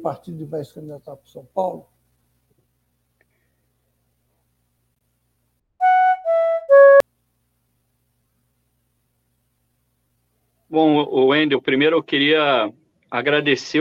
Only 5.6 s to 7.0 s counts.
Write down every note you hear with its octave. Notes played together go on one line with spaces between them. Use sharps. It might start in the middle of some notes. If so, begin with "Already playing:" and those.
F#5
E5
C#5